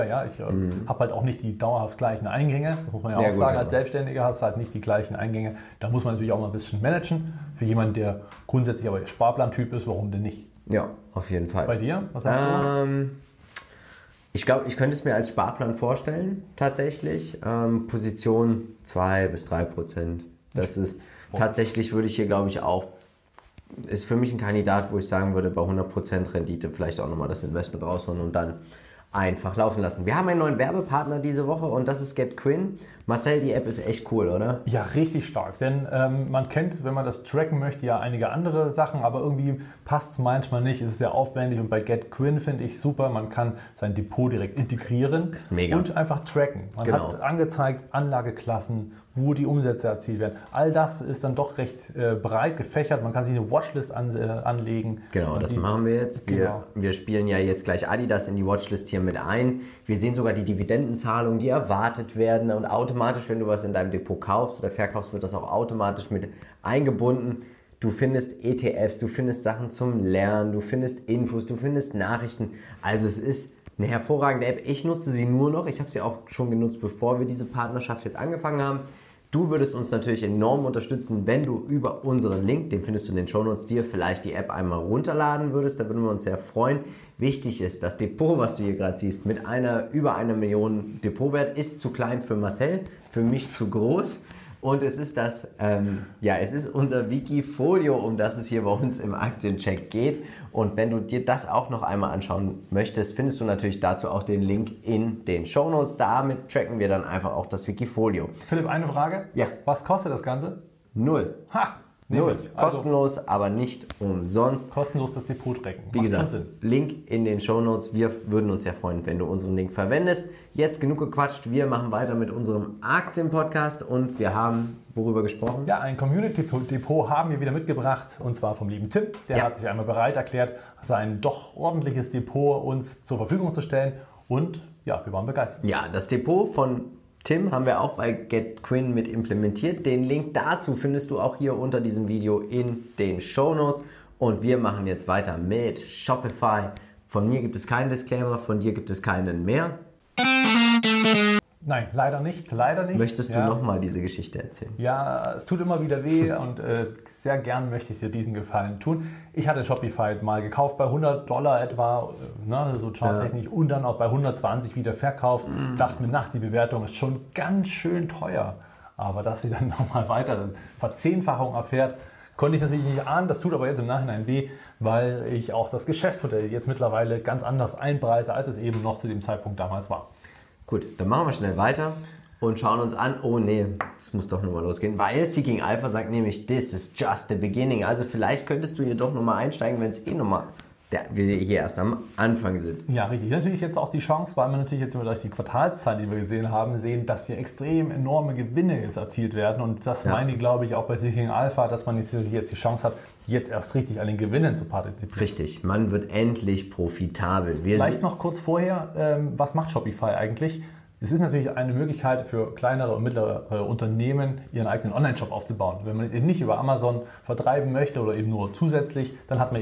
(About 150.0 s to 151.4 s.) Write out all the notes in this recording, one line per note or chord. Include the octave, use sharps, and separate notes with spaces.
B3
C4
A3
A#3
A3
A3
G#3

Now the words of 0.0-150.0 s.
Ja, ich äh, habe halt auch nicht die dauerhaft gleichen Eingänge. Das muss man ja, Ja, auch gut, sagen. aber- Als Selbstständiger hast du halt nicht die gleichen Eingänge. Da muss man natürlich auch mal ein bisschen managen. Für jemanden, der grundsätzlich aber Sparplan-Typ ist, warum denn nicht? Ja, auf jeden Fall. Bei dir? Was sagst du? Ähm, ich glaube, ich könnte es mir als Sparplan vorstellen, tatsächlich. Ähm, Position 2 bis 3 Prozent. Das ist tatsächlich, würde ich hier, glaube ich, auch, ist für mich ein Kandidat, wo ich sagen würde, bei 100 Prozent Rendite vielleicht auch nochmal das Investment rausholen und dann einfach laufen lassen. Wir haben einen neuen Werbepartner diese Woche und das ist GetQuinn. Marcel, die App ist echt cool, oder? Ja, richtig stark. Denn ähm, man kennt, wenn man das tracken möchte, ja einige andere Sachen, aber irgendwie passt es manchmal nicht. Es ist sehr aufwendig und bei GetQuinn finde ich super. Man kann sein Depot direkt integrieren ist mega. und einfach tracken. Man Genau. hat angezeigt Anlageklassen, wo die Umsätze erzielt werden. All das ist dann doch recht äh, breit gefächert. Man kann sich eine Watchlist an, äh, anlegen. Genau, das sieht- machen wir jetzt. Wir, Genau. wir spielen ja jetzt gleich Adidas in die Watchlist hier mit ein. Wir sehen sogar die Dividendenzahlungen, die erwartet werden und automatisch, wenn du was in deinem Depot kaufst oder verkaufst, wird das auch automatisch mit eingebunden. Du findest ETFs, du findest Sachen zum Lernen, du findest Infos, du findest Nachrichten. Also es ist eine hervorragende App. Ich nutze sie nur noch. Ich habe sie auch schon genutzt, bevor wir diese Partnerschaft jetzt angefangen haben. Du würdest uns natürlich enorm unterstützen, wenn du über unseren Link, den findest du in den Shownotes, dir vielleicht die App einmal runterladen würdest. Da würden wir uns sehr freuen. Wichtig ist, das Depot, was du hier gerade siehst, mit einer über einer Million Depotwert, ist zu klein für Marcel, für mich zu groß. Und es ist das, ähm, ja, es ist unser Wikifolio, um das es hier bei uns im Aktiencheck geht. Und wenn du dir das auch noch einmal anschauen möchtest, findest du natürlich dazu auch den Link in den Shownotes. Damit tracken wir dann einfach auch das Wikifolio. Philipp, eine Frage. Ja. Was kostet das Ganze? Null. Ha! Null. Also, Kostenlos, aber nicht umsonst. kostenlos das Depot tracken. Wie gesagt. Link in den Shownotes. Wir würden uns sehr freuen, wenn du unseren Link verwendest. Jetzt genug gequatscht. Wir machen weiter mit unserem Aktienpodcast und wir haben worüber gesprochen? Ja, ein Community-Depot haben wir wieder mitgebracht und zwar vom lieben Tim. Der Ja. hat sich einmal bereit erklärt, sein doch ordentliches Depot uns zur Verfügung zu stellen und ja, wir waren begeistert. Ja, das Depot von Tim haben wir auch bei GetQuinn mit implementiert. Den Link dazu findest du auch hier unter diesem Video in den Show Notes. Und wir machen jetzt weiter mit Shopify. Von mir gibt es keinen Disclaimer, von dir gibt es keinen mehr.